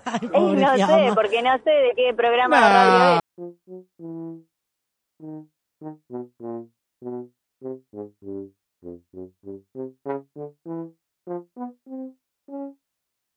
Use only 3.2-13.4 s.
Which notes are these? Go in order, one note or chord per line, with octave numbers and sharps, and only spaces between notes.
F3
F#3
E3
D#3
D#3
B2
A#2
B2
C3
G#2
G2
F2
F#2
G2
C3
C#3
D3
E3
F3
B3
C4
C#4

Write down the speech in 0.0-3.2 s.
No sé, porque no sé de qué programa de radio